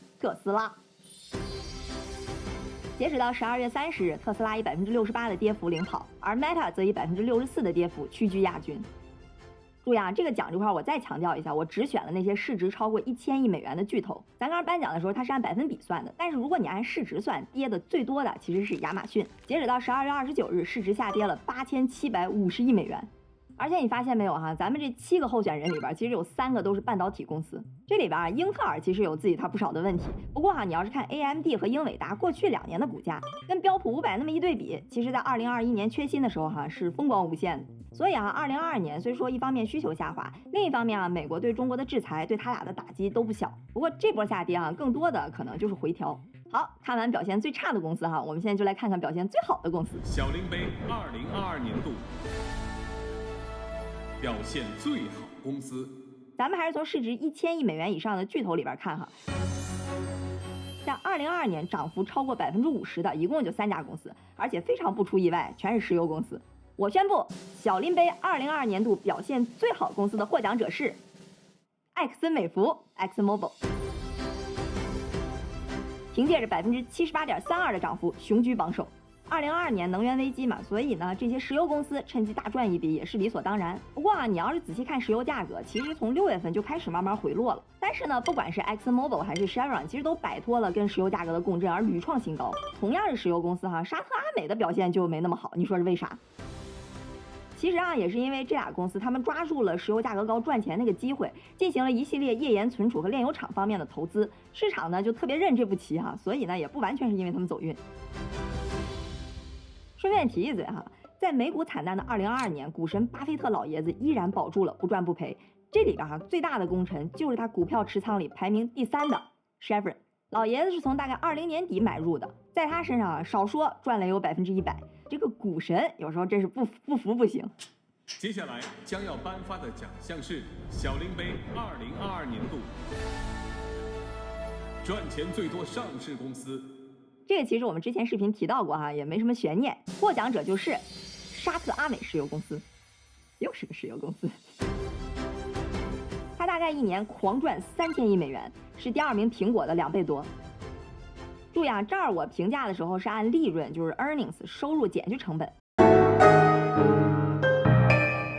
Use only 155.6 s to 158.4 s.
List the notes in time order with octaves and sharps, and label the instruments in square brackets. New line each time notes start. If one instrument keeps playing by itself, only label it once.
[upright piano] G#1 A3 [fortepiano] E4 F#4 A4
[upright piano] D#3 D#6 [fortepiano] G#4 D#5 F#5
[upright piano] G#2 D3 G#3
C5 G6
B1
[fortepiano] D5 [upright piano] D7 D#7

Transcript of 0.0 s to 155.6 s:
特斯拉。截止到十二月三十日，特斯拉以百分之六十八的跌幅领跑，而 Meta 则以百分之六十四的跌幅屈居亚军。注意啊，这个奖这块我再强调一下，我只选了那些市值超过一千亿美元的巨头。咱刚刚颁奖的时候，它是按百分比算的，但是如果你按市值算，跌的最多的其实是亚马逊。截止到十二月二十九日，市值下跌了八千七百五十亿美元。而且你发现没有哈，咱们这七个候选人里边，其实有三个都是半导体公司。这里边啊，英特尔其实有自己它不少的问题。不过哈，你要是看 AMD 和英伟达过去两年的股价，跟标普五百那么一对比，其实在二零二一年缺芯的时候哈，是风光无限的。所以啊，二零二二年虽说一方面需求下滑，另一方面啊，美国对中国的制裁对他俩的打击都不小。不过这波下跌啊，更多的可能就是回调。好看完表现最差的公司哈，我们现在就来看看表现最好的公司。小林杯二零二二年度表现最好公司，咱们还是从市值一千亿美元以上的巨头里边看哈。在二零二二年涨幅超过百分之五十的，一共就三家公司，而且非常不出意外，全是石油公司。我宣布，小林杯二零二二年度表现最好公司的获奖者是 埃克森美孚 （ExxonMobil）。凭借着百分之七十八点三二的涨幅，雄居榜首。二零二二年能源危机嘛，所以呢，这些石油公司趁机大赚一笔也是理所当然。不过啊，你要是仔细看石油价格，其实从六月份就开始慢慢回落了。但是呢，不管是 ExxonMobil 还是 Chevron，其实都摆脱了跟石油价格的共振而屡创新高。同样是石油公司哈，沙特阿美的表现就没那么好，你说是为啥？其实啊，也是因为这俩公司，他们抓住了石油价格高赚钱那个机会，进行了一系列页岩存储和炼油厂方面的投资，市场呢就特别认这步棋哈，所以呢也不完全是因为他们走运。顺便提一嘴哈，在美股惨淡的2022年，股神巴菲特老爷子依然保住了不赚不赔，这里边哈最大的功臣就是他股票持仓里排名第三的 Chevron。老爷子是从大概二零年底买入的，在他身上啊，少说赚了有百分之一百。这个股神有时候真是不服不服不行。接下来将要颁发的奖项是小林杯二零二二年度赚钱最多上市公司。这个其实我们之前视频提到过哈，也没什么悬念，获奖者就是沙特阿美石油公司，又是个石油公司。它大概一年狂赚三千亿美元，是第二名苹果的两倍多。注意啊，这儿我评价的时候是按利润，就是 earnings 收入减去成本。